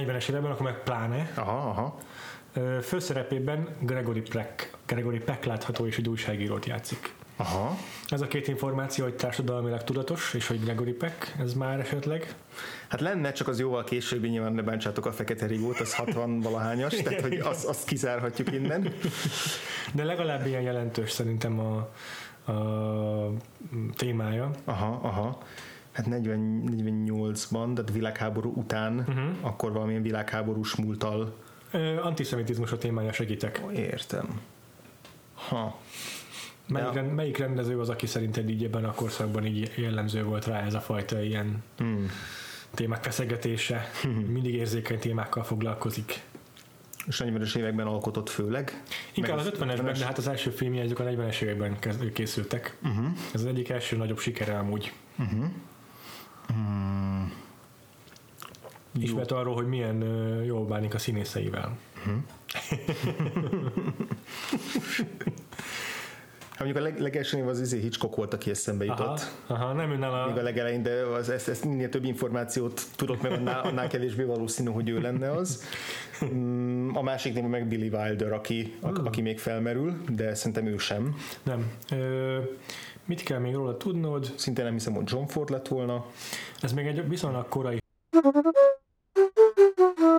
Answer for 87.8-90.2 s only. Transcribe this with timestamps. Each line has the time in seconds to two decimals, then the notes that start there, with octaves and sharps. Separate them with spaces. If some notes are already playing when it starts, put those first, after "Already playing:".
88.13 E4
88.24 C#4
88.34 D4
88.44 E4
88.55 C#5
89.16 G4
89.37 A4
89.57 G4
89.78 F#4
89.98 E4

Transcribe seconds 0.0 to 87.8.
40-es években, akkor meg pláne. Aha, aha. Főszerepében Gregory Peck, Gregory Peck látható és egy újságírót játszik. Aha. Ez a két információ, hogy társadalmilag tudatos, és hogy Gregory Peck, ez már esetleg. Hát lenne, csak az jóval később, nyilván ne bántsátok a fekete rigót, az 60 valahányas, tehát hogy azt, azt kizárhatjuk innen. De legalább ilyen jelentős szerintem a, a témája. Aha, aha. Hát 40, 48-ban, tehát világháború után, uh-huh. akkor valamilyen világháborús múltal Ö, Antiszemitizmus a témája, segítek. értem. Ha. Melyik, Ja. melyik rendező az, aki szerinted így ebben a korszakban így jellemző volt rá ez a fajta ilyen Hmm. témák feszegetése, mindig érzékeny témákkal foglalkozik. És a 40-es években alkotott főleg. Inkább az 50-esben, de hát az első filmje ezek a 40-es években kezd- készültek. Uh-huh. Ez az egyik első nagyobb sikere amúgy. Uh-huh. Hmm. Ismert arról, hogy milyen jól bánik a színészeivel. Hát mondjuk a leg, legelső név az izé Hitchcock volt, aki eszembe Aha, jutott. aha nem Még a önnel a... legelején, de az, ezt, ezt minél több információt tudok, mert annál, annál kevésbé valószínű, hogy ő lenne az. Mm, A másik név meg Billy Wilder, aki, a, aki még felmerül, de szerintem ő sem. Nem. Ö, mit kell még róla tudnod? Szintén nem hiszem, hogy John Ford lett volna. Ez még egy viszonylag korai